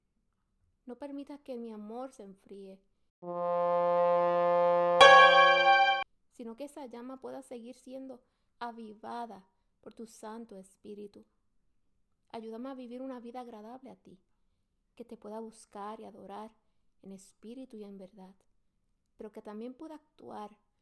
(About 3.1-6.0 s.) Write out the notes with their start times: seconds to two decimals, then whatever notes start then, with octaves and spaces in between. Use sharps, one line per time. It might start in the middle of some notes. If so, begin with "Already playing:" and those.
3.24 F3
5.01 C#5 G5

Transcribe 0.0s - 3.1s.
No permitas que mi amor se enfríe,